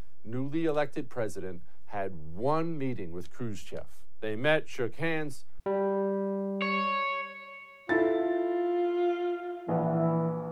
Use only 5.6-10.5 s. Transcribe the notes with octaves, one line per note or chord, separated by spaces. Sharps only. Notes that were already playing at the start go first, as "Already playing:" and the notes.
G3
C#5
E4 F4 A4 A6
A#1 E3 F#5